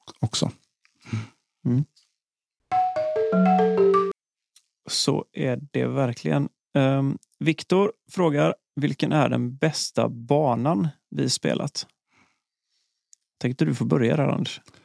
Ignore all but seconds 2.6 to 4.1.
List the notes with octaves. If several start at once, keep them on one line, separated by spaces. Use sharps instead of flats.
F#5
D#5
A4
F#3
F#5
A4
G4
D6